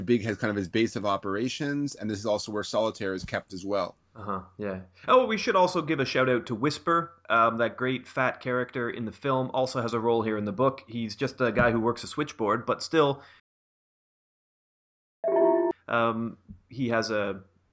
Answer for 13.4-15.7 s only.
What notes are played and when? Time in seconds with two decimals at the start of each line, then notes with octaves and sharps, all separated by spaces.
15.24 E5
15.28 G4
15.32 F4
15.36 E4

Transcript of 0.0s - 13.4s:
Big has kind of his base of operations, and this is also where Solitaire is kept as well. Uh huh. Yeah. Oh, we should also give a shout out to Whisper, um, that great fat character in the film. Also has a role here in the book. He's just a guy who works a switchboard, but still,